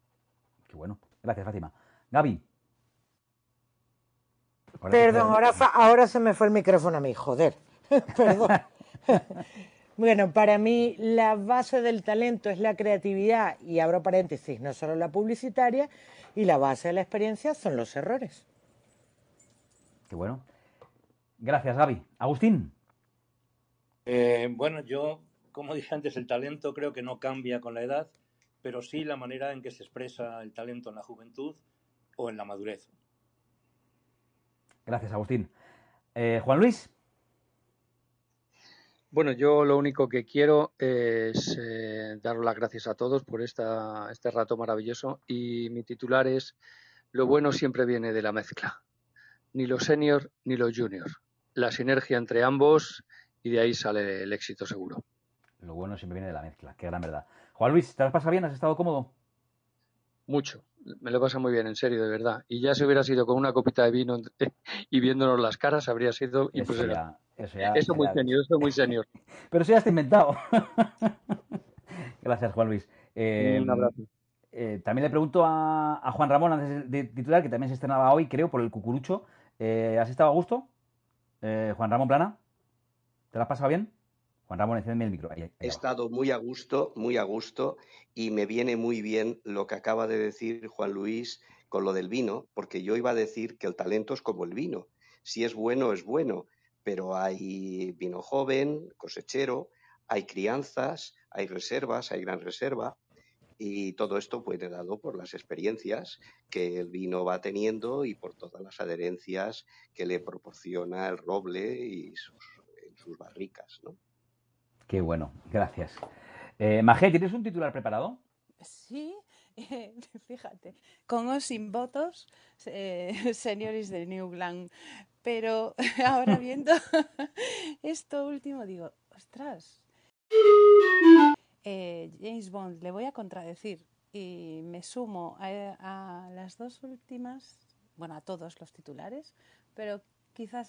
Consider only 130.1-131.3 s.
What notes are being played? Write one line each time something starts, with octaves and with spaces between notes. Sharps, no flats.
A4
G#4
F#4
E4
D4